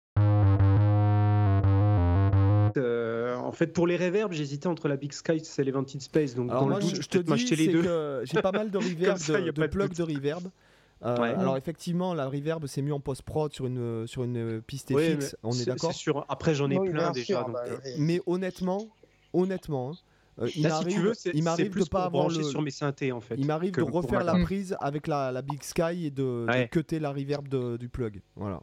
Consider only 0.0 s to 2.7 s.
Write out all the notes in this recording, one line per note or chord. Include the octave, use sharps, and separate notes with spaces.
G#2
G2
G2
G#2
G2
G2
G#2
F2
G2
G2
G#2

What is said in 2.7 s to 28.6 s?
euh, en fait, pour les reverbs, j'hésitais entre la Big Sky et l'Evented Space, donc Alors dans moi, le doute, je, te m'acheter les c'est deux. que j'ai pas mal de reverb, ça, de, a pas de de plugs doute. de reverb. Euh, Ouais. Alors effectivement, la reverb c'est mieux en post-prod sur une, sur une piste Ouais, fixe, on est c'est- d'accord. Après, j'en ai Oui, plein déjà. sûr, donc, bah, euh, oui. Mais honnêtement, honnêtement, hein, euh, il Là, si m'arrive tu veux, c'est il m'arrive plus de pas avoir le sur mes synthés en fait. il m'arrive de refaire la prise avec la, la Big Sky et de, de Ouais. cutter la reverb de- du plug. Voilà.